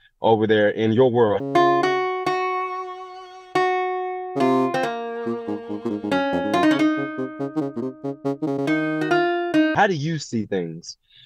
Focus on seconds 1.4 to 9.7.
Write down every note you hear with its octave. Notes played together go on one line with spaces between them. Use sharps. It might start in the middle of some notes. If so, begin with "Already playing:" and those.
Already playing: C#3
F4
F#4
F#4
F#4
C#3
C3 F4
C4
A#3
A#2
G#2
G#2
A#2
G#2
G#2
F#2 C#4
F2
G#2
F#2 F4
D#4
C#4
C#3
D#4
C#3
C3
C#3
D#3
C#3
A#2
C3
C#3
C#3
D#3
C#3
C#3
D#3 D#4
F#4
F4
D#4